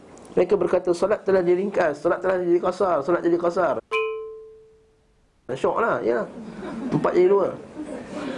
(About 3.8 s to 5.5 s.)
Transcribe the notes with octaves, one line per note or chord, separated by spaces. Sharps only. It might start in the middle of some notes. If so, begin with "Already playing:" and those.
A4 C6 D7 D#7 F#7